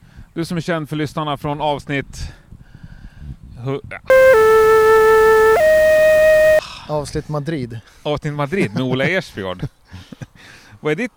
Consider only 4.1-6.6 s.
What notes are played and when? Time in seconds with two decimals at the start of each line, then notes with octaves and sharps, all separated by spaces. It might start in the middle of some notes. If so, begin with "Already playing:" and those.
Already playing: C5
4.33 A4
5.56 F5
5.60 D#5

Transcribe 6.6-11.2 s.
Avsnitt Madrid. Avsnitt Madrid med Ola Ersfjord. Vad är ditt